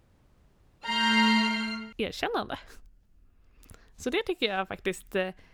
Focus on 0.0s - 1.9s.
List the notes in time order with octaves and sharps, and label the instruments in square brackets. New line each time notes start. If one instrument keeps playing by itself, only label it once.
[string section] A3 F6 C7 [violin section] A#5 G6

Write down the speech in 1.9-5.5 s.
erkännande. Så det tycker jag faktiskt eh,